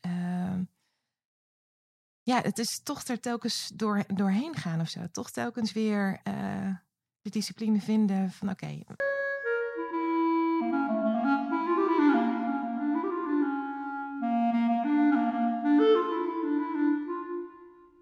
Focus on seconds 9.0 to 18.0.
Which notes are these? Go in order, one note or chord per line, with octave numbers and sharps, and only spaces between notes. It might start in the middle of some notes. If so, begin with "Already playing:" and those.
Already playing: C#5
A#4
E4
E4
A#3
C#4
A3
A3
A#3
C#4
E4
F4
G4
E4
D4
C#4
A#3
C#4
A#3
D4
E4
G4
F4
D4
C#4
A#3
A#3
A#3
D4
C#4
A#3
A#3
D4
A4
F4
E4
E4
D4
E4
D4
F4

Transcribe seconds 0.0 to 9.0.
Ehm, ja, het is toch er telkens door, doorheen gaan of zo. Toch telkens weer eh, de discipline vinden van oké,